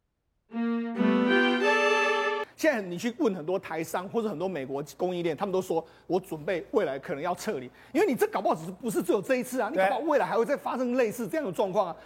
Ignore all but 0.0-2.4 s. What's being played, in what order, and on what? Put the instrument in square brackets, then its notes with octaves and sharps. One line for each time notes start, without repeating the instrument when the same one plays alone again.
[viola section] A#3
[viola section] G3 A3 [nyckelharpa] B3
[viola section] F4 G4 G5
[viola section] G#4 A4 D5 [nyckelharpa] A5